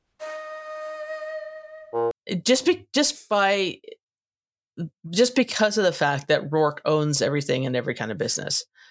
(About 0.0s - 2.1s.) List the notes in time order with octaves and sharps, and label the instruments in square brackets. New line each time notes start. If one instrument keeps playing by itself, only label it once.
[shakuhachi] D#5
[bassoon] A#2